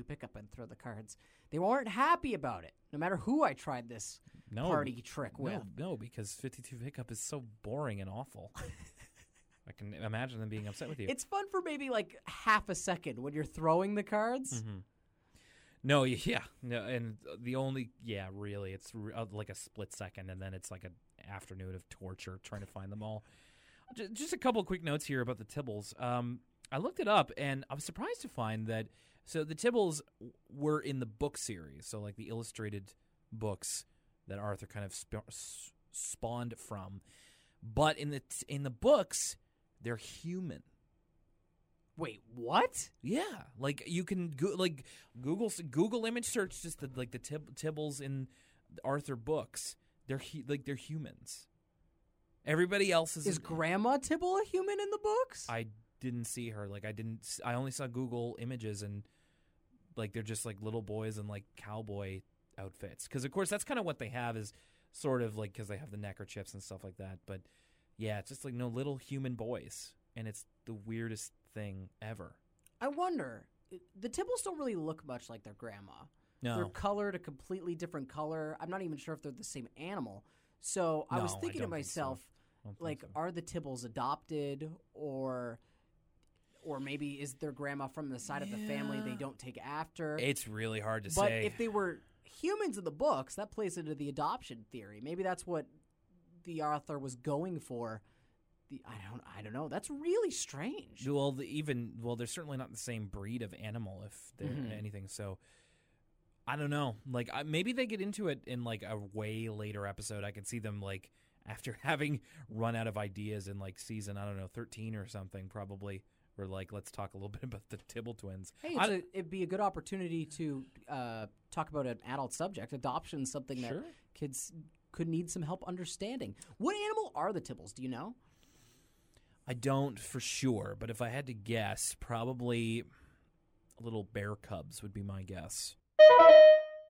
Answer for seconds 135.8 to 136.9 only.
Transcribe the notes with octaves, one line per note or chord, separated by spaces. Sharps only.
D#5
B4
E5
D#5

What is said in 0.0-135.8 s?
pickup and throw the cards. They weren't happy about it, no matter who I tried this No. party trick with. No, no, because 52 pickup is so boring and awful. I can imagine them being upset with you. It's fun for maybe like half a second when you're throwing the cards. No, yeah, no, and the only yeah, really, it's re- uh, like a split second, and then it's like an afternoon of torture trying to find them all. Just a couple of quick notes here about the Tibbles. Um, I looked it up, and I was surprised to find that so the Tibbles were in the book series, so like the illustrated books that Arthur kind of sp- spawned from, but in the t- in the books, they're human. Wait, what? Yeah, like you can go, like Google Google image search just the like the tib- Tibbles in Arthur books. They're hu- like they're humans. Everybody else is. Is Grandma Tibble a human in the books? I didn't see her. Like I didn't. I only saw Google images and like they're just like little boys in like cowboy outfits. Because of course that's kind of what they have is sort of like because they have the neckerchiefs and stuff like that. But yeah, it's just like no little human boys, and it's the weirdest thing ever. I wonder. The Tibbles don't really look much like their grandma. No. They're colored a completely different color. I'm not even sure if they're the same animal. So I was No, I thinking to don't think so. myself, I like, so. are the Tibbles adopted or or maybe is their grandma from the side of the family they don't take after? It's really hard to but say. But if they were humans in the books, that plays into the adoption theory. Maybe that's what the author was going for. The I don't I don't know. That's really strange. Well, the, even well, they're certainly not the same breed of animal, if they're Mm-hmm. anything. So, I don't know. Like, I, maybe they get into it in like a way later episode. I can see them like after having run out of ideas in like season I don't know thirteen or something, probably we're like, let's talk a little bit about the Tibble twins. Hey, a, it'd be a good opportunity to uh, talk about an adult subject. Adoption, is something Sure. that kids could need some help understanding. What animal are the Tibbles? Do you know? I don't for sure, but if I had to guess, probably little bear cubs would be my guess.